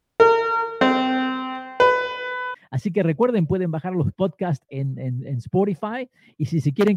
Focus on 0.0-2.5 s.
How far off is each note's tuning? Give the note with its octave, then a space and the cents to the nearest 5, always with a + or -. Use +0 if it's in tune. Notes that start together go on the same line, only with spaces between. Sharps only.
A#4 -30
C4 -15
B4 +20